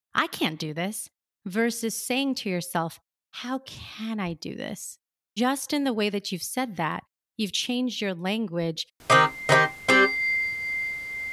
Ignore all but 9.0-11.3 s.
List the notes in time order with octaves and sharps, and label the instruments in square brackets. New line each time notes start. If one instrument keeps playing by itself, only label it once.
[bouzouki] D#3 C4 D#4 G4 [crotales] C7
[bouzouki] D#3 C4 D#4 G4
[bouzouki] G3 C4 G4 [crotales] C7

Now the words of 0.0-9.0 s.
I can't do this versus saying to yourself, how can I do this? Just in the way that you've said that, you've changed your language